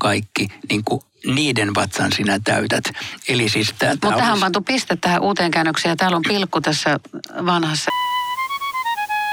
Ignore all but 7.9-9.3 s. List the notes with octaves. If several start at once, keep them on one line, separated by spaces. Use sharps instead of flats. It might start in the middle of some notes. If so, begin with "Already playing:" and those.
Already playing: B5
C6
C#6
C#6
C6
A#5
G#5
G#5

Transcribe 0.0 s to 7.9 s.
kaikki, niin kuin niiden vatsan sinä täytät. Eli siis tämä, Mutta tähän on pantu piste tähän uuteen käännökseen ja täällä on pilkku tässä vanhassa